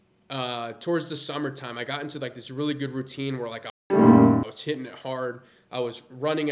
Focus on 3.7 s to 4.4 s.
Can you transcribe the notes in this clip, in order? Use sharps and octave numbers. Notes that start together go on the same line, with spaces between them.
F#2 A#2 D#3 G3 A3